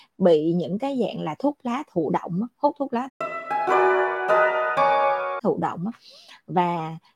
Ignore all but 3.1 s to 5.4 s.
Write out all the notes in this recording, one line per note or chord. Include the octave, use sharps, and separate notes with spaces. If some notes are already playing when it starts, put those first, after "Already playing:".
E5
G#5
F#4 A#4 B4 D5
A#4 B4 D#5 A5
C#5 G#5 C#6 D6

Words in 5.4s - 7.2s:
thụ động và